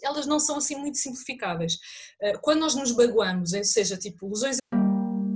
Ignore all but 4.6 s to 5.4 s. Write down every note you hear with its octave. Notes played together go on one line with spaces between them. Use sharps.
G3 A#3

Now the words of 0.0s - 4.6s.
elas não são assim muito simplificáveis. Uh, quando nós nos baguamos, ou seja, tipo lesões